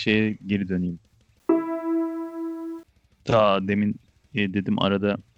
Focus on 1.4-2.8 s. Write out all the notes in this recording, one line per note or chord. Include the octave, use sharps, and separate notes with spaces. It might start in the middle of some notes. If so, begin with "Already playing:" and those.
E4